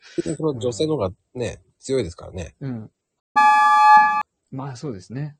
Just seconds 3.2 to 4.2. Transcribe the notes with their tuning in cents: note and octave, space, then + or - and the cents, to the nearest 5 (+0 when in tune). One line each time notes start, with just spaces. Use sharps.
G#5 +40 D6 +0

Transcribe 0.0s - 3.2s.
ちもその女性の方がね、強いですからね。うん。